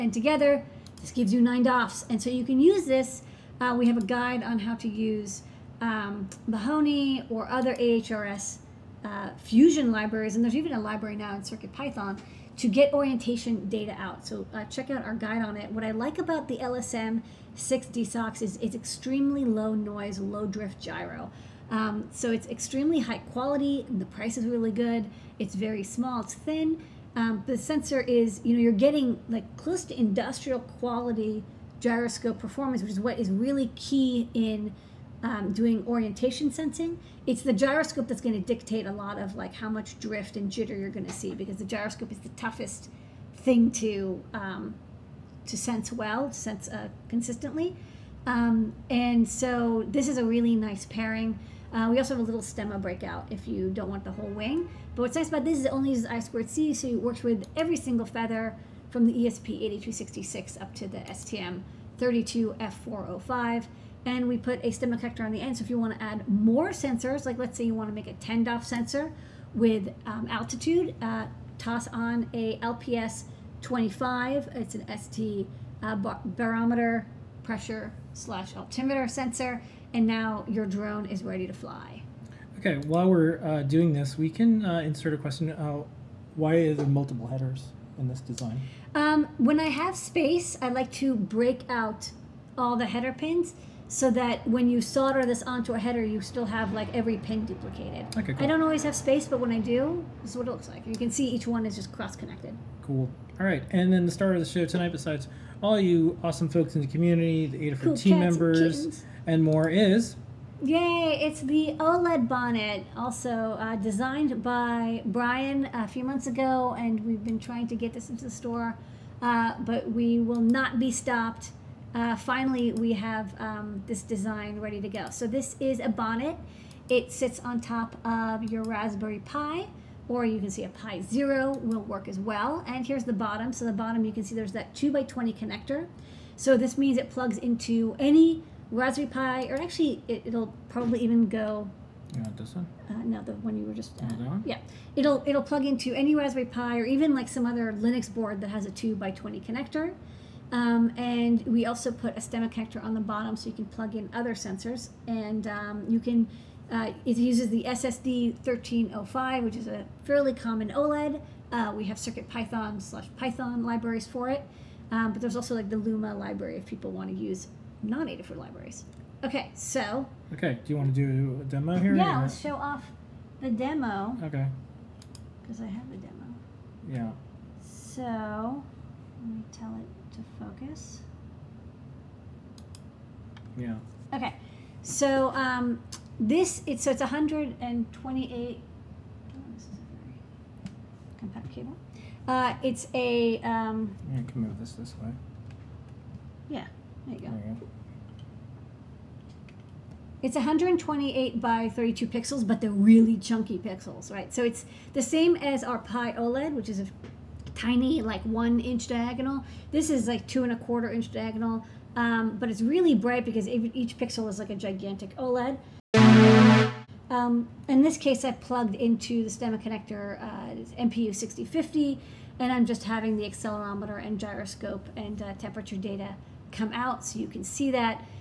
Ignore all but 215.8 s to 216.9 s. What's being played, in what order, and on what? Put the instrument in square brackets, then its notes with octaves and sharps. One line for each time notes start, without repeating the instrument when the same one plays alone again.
[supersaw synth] B2 A3